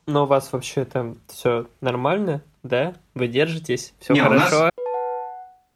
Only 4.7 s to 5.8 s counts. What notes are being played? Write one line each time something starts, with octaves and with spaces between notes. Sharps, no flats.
B4
A5
F#5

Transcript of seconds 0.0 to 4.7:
Но у вас вообще там все нормально? Да? Вы держитесь? Все не, хорошо?